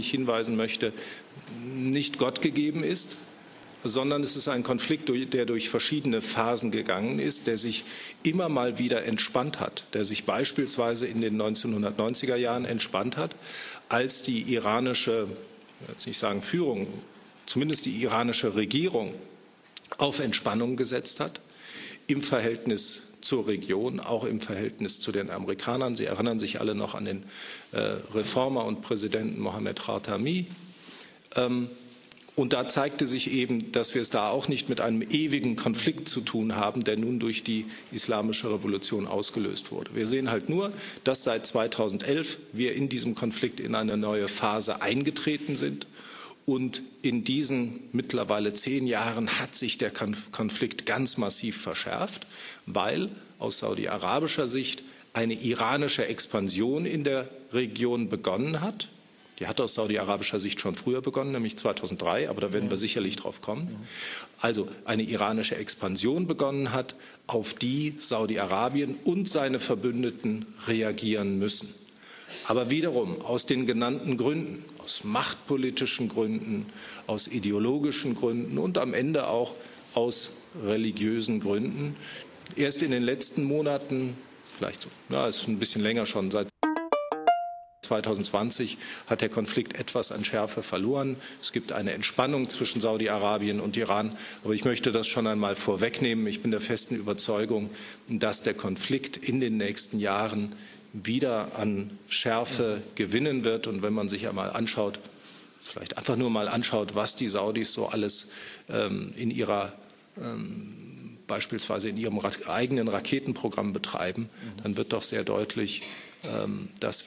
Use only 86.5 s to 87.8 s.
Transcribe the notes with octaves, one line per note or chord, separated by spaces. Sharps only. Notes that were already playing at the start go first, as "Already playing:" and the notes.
D#4
E4
D5
D#3
F5